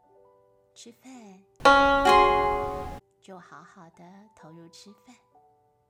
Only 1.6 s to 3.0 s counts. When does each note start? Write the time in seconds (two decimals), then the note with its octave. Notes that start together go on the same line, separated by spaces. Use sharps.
1.65 C#4
2.05 F#4 G#4 C6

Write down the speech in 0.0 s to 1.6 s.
吃饭